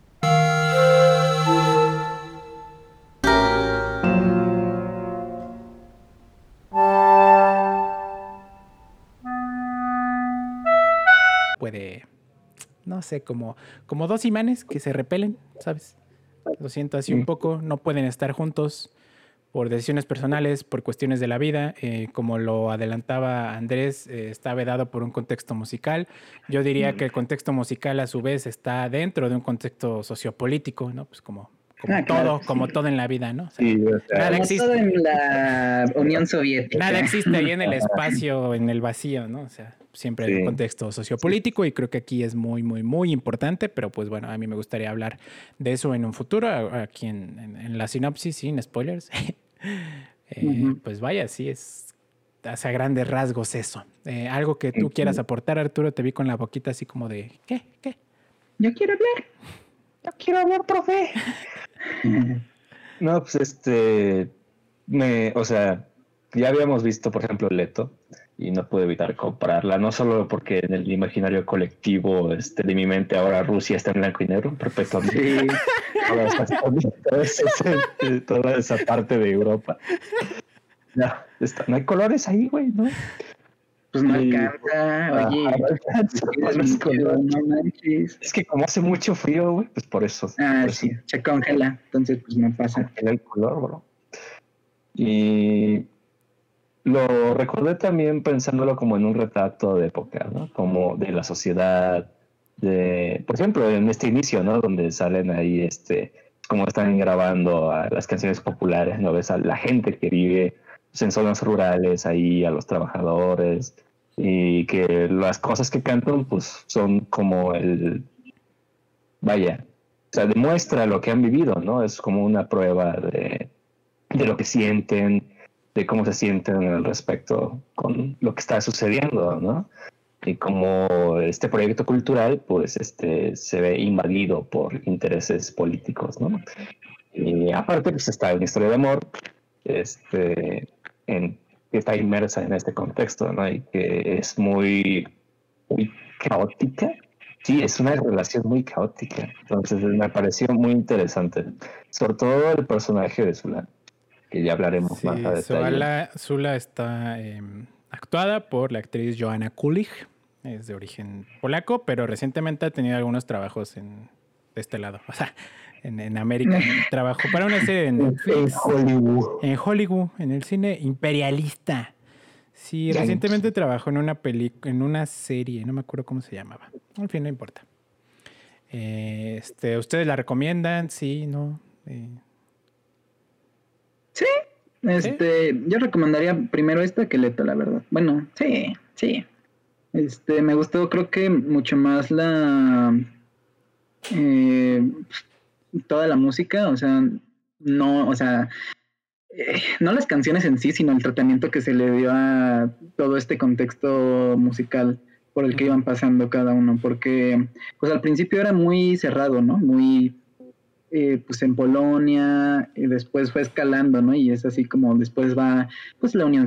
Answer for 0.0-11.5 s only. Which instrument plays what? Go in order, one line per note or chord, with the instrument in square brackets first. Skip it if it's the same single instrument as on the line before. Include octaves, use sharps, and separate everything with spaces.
[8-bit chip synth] D#3 E6 [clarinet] F5
[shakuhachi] C5
[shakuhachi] E4 [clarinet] A5
[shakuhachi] A#4
[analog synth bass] A1 [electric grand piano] C#4 F#4 [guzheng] G4 A#4 [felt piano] E5
[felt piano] A#1 E7 [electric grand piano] F#3 [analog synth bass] F4
[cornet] G3 [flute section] A5
[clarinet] B3
E5
F#5